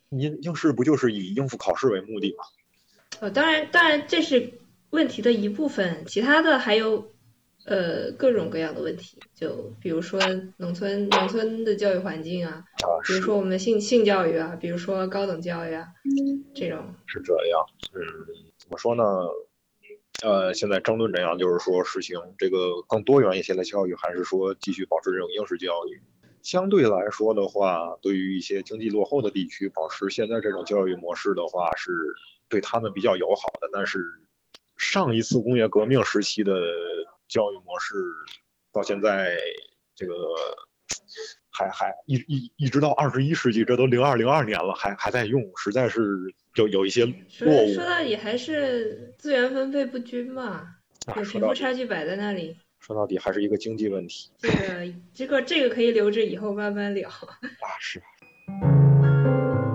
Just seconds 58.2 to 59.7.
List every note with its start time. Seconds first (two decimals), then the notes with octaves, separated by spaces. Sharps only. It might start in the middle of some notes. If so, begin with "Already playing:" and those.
58.22 D#7
58.48 G3
58.61 E2 C#3 E3
59.02 C#6 F6 G#6 A6
59.24 B3 C4 A4 C5 D5
59.51 A2 C6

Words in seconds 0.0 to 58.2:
应应试不就是以应付考试为目的吗？呃，当然，当然这是问题的一部分，其他的还有。呃，各种各样的问题，就比如说农村农村的教育环境啊，比如说我们的性性教育啊，比如说高等教育啊，这种是这样。嗯，怎么说呢？呃，现在争论这样，就是说实行这个更多元一些的教育，还是说继续保持这种应试教育？相对来说的话，对于一些经济落后的地区，保持现在这种教育模式的话，是对他们比较友好的。但是上一次工业革命时期的。教育模式到现在，这个还还一一一直到二十一世纪，这都零二零二年了，还还在用，实在是有有一些落伍。说到底还是资源分配不均嘛，有贫富差距摆在那里。说到底还是一个经济问题。这个这个这个可以留着以后慢慢聊。啊是，